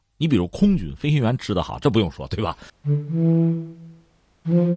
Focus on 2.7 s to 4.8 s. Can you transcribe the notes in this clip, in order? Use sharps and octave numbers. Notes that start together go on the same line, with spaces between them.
D3
E3
E3
F3